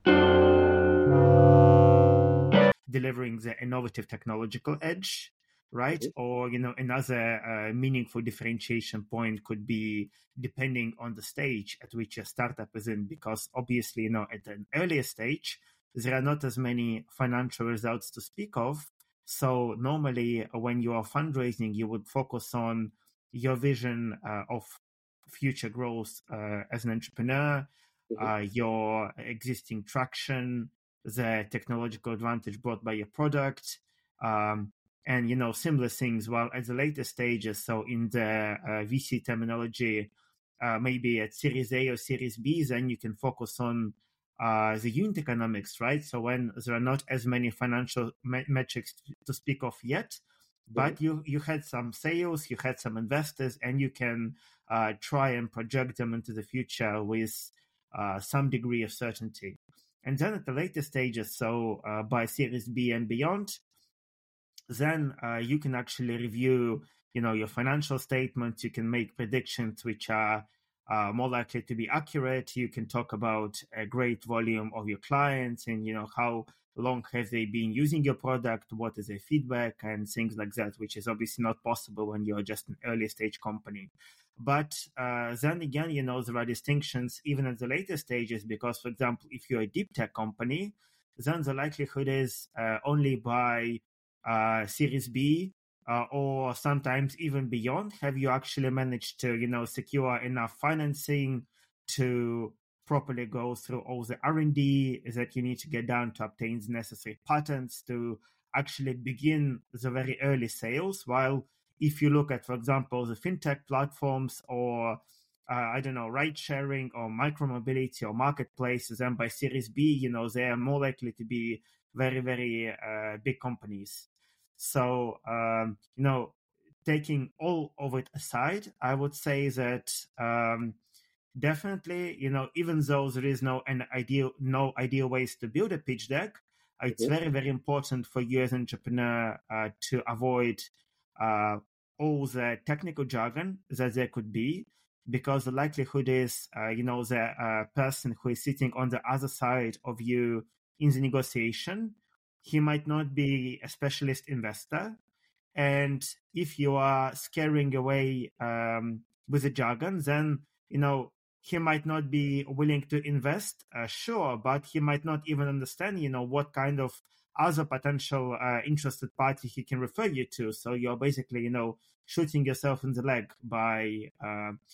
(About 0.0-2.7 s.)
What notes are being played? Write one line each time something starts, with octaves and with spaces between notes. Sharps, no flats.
F2 F#3 D4 F#4 C5
G2 C#3
G3 A#4 B4 C#5 D5